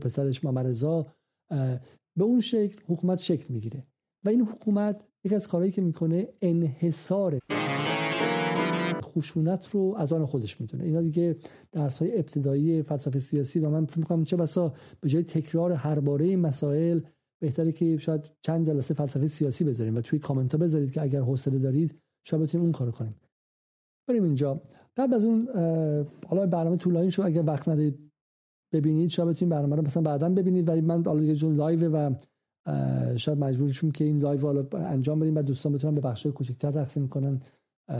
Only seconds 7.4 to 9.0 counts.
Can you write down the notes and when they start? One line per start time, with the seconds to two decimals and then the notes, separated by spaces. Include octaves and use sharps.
7.50 A#2 D3 F3 G#3
7.59 D#3
7.68 C#3
7.77 D3
7.86 D#3 E3 A3 C#4
8.12 F3
8.20 D3 E3 F#3 A#3
8.55 D3 F3 G3 B3 E4
8.73 F3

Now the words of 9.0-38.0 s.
خشونت رو از آن خودش می‌دونه. اینا دیگه درس های ابتدایی فلسفه سیاسی و من فکر می‌کنم چه بسا به جای تکرار هر باره مسائل بهتره که شاید چند جلسه فلسفه سیاسی بذاریم و توی کامنت ها بذارید که اگر حوصله دارید شاید بتونیم اون کارو کنیم. بریم اینجا. قبل از اون حالا برنامه طولانی شو اگر وقت ندید ببینید شاید بتونید برنامه رو مثلا بعدا ببینید ولی من حالا دیگه چون live و شاید مجبور شیم که این live حالا انجام بدیم و دوستان بتونن به بخش کوچکتر تقسیم کنن.